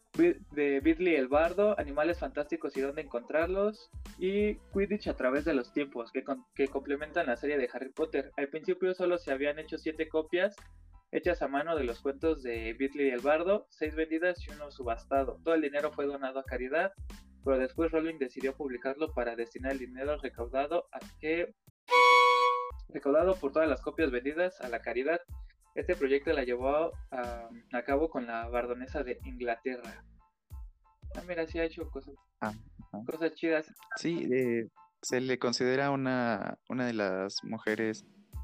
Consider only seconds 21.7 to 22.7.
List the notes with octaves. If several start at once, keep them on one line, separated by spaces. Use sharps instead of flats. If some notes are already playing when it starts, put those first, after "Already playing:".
B4 C#6